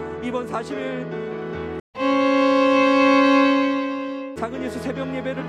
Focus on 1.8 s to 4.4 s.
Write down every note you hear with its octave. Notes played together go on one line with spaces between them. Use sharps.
C#4 C5